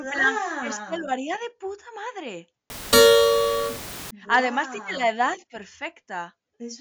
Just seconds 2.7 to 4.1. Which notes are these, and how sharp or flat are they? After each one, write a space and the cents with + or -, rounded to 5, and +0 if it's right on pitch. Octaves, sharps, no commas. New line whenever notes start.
A#4 -10 C#5 +45